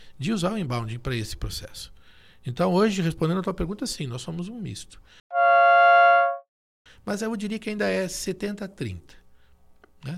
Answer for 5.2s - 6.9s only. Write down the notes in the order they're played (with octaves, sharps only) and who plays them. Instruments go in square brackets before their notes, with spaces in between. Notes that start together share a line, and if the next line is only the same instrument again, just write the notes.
[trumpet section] C#5 F5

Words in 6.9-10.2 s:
Mas eu diria que ainda é 70-30. Né?